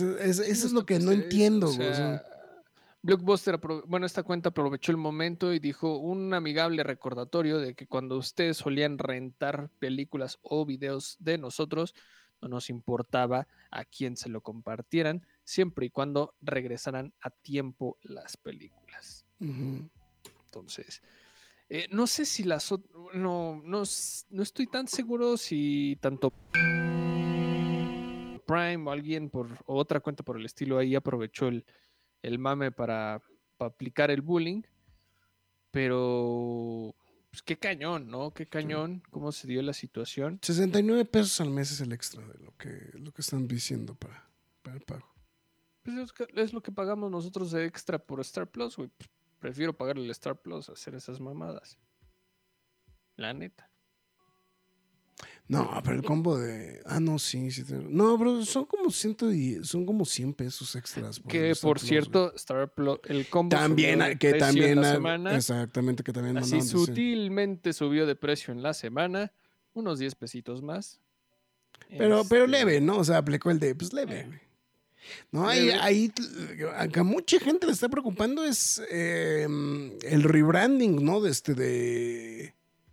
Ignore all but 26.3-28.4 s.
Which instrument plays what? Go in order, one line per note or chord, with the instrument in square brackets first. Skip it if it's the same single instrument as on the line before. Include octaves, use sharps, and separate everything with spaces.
[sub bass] E3 [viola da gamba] F3 B3 [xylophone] G6 [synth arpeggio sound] C#7 D7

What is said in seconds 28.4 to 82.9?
Prime o alguien por otra cuenta por el estilo ahí aprovechó el, el mame para, aplicar el bullying. Pero pues qué cañón, ¿no? Qué cañón, cómo se dio la situación. 69 pesos al mes es el extra de lo que, lo que están diciendo para, para el pago. Pues es, lo que pagamos nosotros de extra por Star Plus, güey. Prefiero pagar el Star Plus a hacer esas mamadas. La neta. No, pero el combo de. Ah, no, sí. sí no, pero son como ciento y, son como 100 pesos extras. que por cierto, Star Plus, el combo. También, que también. exactamente, que también. Así sutilmente subió de precio en la semana. Unos 10 pesitos más. Pero, pero este, leve, ¿no? O sea, aplicó el de. Pues leve, güey. No, ahí, mucha gente le está preocupando es eh, el rebranding, ¿no? De este, de